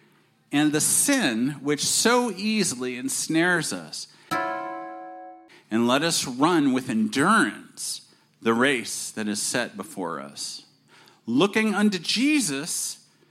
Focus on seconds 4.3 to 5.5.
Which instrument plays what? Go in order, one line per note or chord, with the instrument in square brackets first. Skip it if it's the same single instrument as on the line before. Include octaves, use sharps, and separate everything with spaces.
[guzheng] E4 F4 [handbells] C#5 F#5